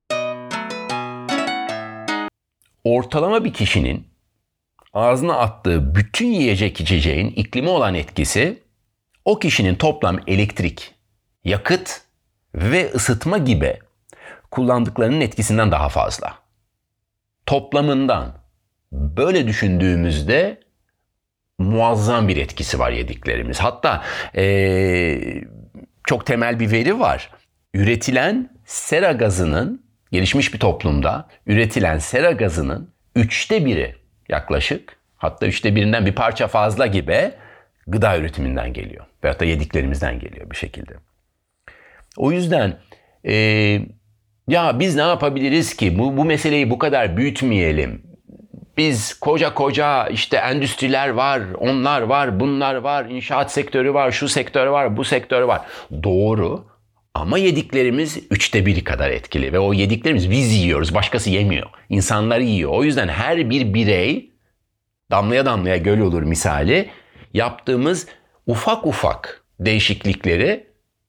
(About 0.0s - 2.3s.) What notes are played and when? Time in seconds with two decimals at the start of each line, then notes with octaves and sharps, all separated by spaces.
0.10 B2 D#5
0.51 F#3 A3
0.70 B4
0.89 B2 G#5
1.29 A3 C#4 E4 F#5
1.38 E5
1.47 F#5
1.69 A2 E5
2.08 G#3 D#4 F#5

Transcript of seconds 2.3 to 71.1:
ortalama bir kişinin ağzına attığı bütün yiyecek içeceğin iklimi olan etkisi o kişinin toplam elektrik, yakıt ve ısıtma gibi kullandıklarının etkisinden daha fazla. Toplamından böyle düşündüğümüzde muazzam bir etkisi var yediklerimiz. Hatta ee, çok temel bir veri var. Üretilen sera gazının gelişmiş bir toplumda üretilen sera gazının üçte biri yaklaşık hatta üçte birinden bir parça fazla gibi gıda üretiminden geliyor. Veyahut da yediklerimizden geliyor bir şekilde. O yüzden e, ya biz ne yapabiliriz ki bu, bu meseleyi bu kadar büyütmeyelim. Biz koca koca işte endüstriler var, onlar var, bunlar var, inşaat sektörü var, şu sektör var, bu sektör var. Doğru ama yediklerimiz üçte biri kadar etkili ve o yediklerimiz biz yiyoruz, başkası yemiyor. İnsanlar yiyor. O yüzden her bir birey damlaya damlaya göl olur misali yaptığımız ufak ufak değişiklikleri